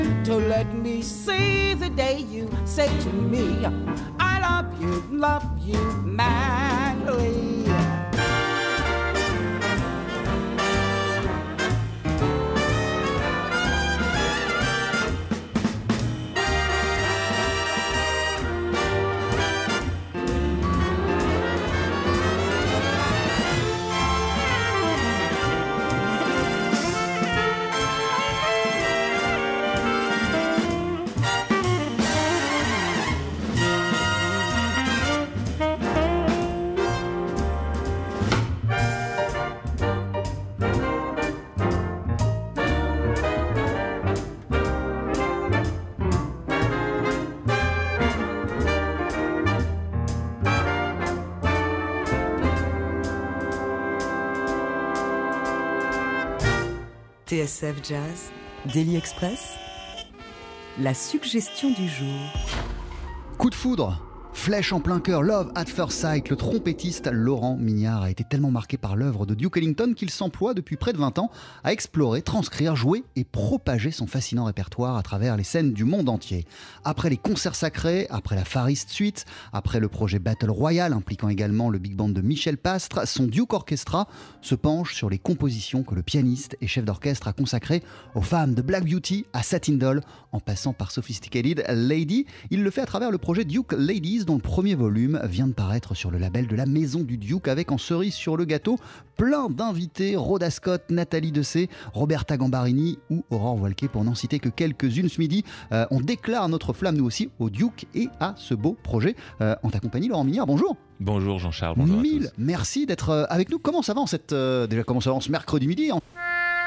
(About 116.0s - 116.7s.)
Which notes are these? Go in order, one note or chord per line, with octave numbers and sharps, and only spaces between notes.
F4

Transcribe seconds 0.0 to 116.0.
to let me see the day you say to me, I love you, love you madly. TSF Jazz, Daily Express, la suggestion du jour. Coup de foudre Flèche en plein cœur, Love at First Sight, le trompettiste Laurent Mignard a été tellement marqué par l'œuvre de Duke Ellington qu'il s'emploie depuis près de 20 ans à explorer, transcrire, jouer et propager son fascinant répertoire à travers les scènes du monde entier. Après les concerts sacrés, après la Far East Suite, après le projet Battle Royale impliquant également le big band de Michel Pastre, son Duke Orchestra se penche sur les compositions que le pianiste et chef d'orchestre a consacrées aux femmes de Black Beauty à Satin Doll en passant par Sophisticated Lady. Il le fait à travers le projet Duke Ladies dont le premier volume vient de paraître sur le label de la Maison du Duke avec en cerise sur le gâteau plein d'invités, Rhoda Scott, Nathalie Dessay, Roberta Gambarini ou Aurore Voilquet pour n'en citer que quelques-unes ce midi. Euh, on déclare notre flamme nous aussi au Duke et à ce beau projet. Euh, en ta compagnie Laurent Mignard, bonjour Bonjour Jean-Charles, bonjour Mille à tous. merci d'être euh, avec nous. Comment ça va en cette euh, déjà comment ça va en ce mercredi midi en